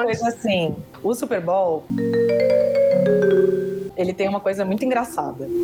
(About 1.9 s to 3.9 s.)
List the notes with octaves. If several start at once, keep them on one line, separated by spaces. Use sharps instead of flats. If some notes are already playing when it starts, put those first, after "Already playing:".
Already playing: A#2 F#3 A#3 C#4
A#4
A#4
D5
C5
D5
C#5
C#5
D3 F#3 B3 C5
G#4
G4
F#4
G4